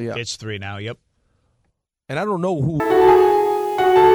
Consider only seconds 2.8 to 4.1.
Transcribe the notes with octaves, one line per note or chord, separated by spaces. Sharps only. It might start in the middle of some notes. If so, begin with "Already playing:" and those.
Already playing: E4 A4 E5 A5
F#4 F#5
A5
G#4 G#5
F#4 F#5
A4 A5